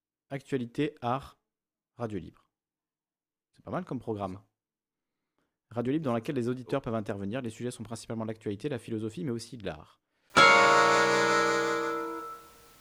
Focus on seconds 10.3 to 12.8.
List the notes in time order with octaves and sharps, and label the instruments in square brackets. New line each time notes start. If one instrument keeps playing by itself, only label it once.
[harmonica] G#3 D4 [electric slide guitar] E4 A#4 [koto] C#5 F5 [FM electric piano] E6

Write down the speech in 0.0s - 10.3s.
Actualité, art, radio libre. C'est pas mal comme programme. Radio libre dans laquelle les auditeurs peuvent intervenir. Les sujets sont principalement l'actualité, la philosophie, mais aussi de l'art.